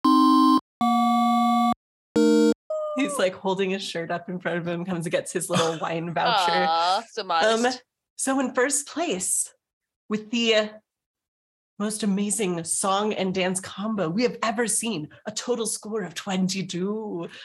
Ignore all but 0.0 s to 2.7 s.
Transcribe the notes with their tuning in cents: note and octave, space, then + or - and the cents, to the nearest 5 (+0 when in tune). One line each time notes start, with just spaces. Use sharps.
C4 +0 D#4 +0 C6 +0
A#3 +0 F#5 -35 D6 -35
A3 +0 D#4 -45 A#4 +0